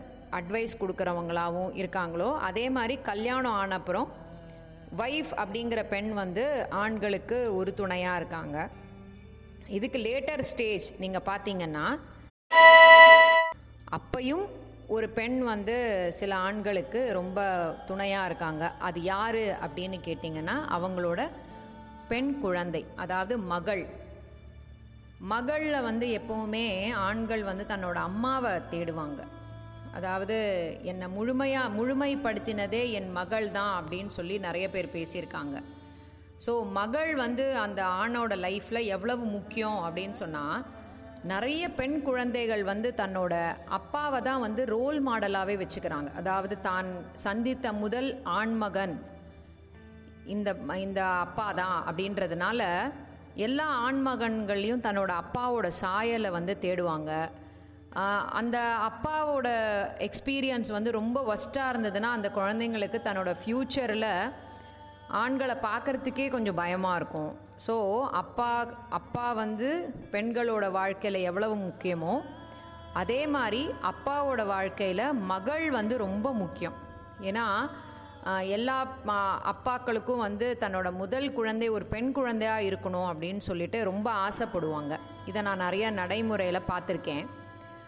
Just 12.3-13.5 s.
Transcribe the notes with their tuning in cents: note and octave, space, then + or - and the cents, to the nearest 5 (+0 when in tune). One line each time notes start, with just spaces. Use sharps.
E5 -15 B5 +0